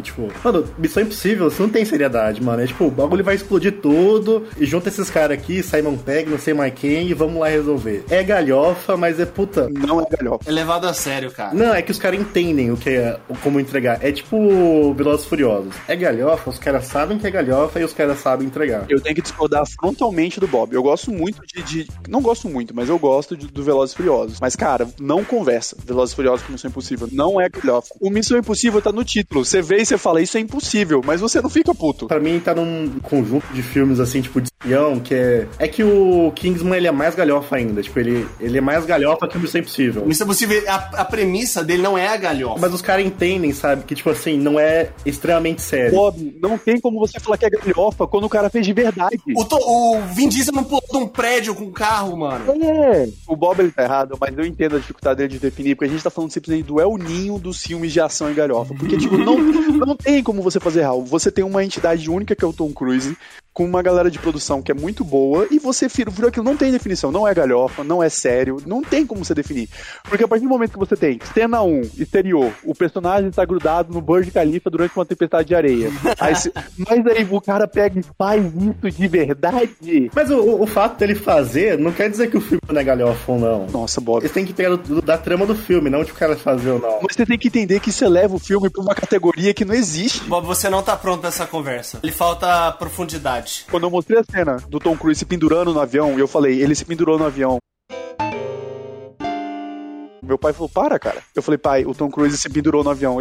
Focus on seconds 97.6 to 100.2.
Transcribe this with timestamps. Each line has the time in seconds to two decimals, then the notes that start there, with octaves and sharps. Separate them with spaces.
97.90 B3 C4 E4
98.20 A2 D#4 A4 A5
98.32 G#2 C3 A#3 D5
99.20 G#3 D4 F4 G4 F5